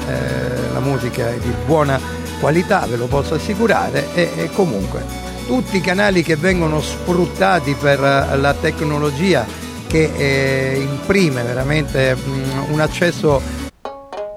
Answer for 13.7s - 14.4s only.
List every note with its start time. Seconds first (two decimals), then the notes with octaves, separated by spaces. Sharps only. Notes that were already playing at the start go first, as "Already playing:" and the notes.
13.85 C#4
14.13 F#3
14.17 G#3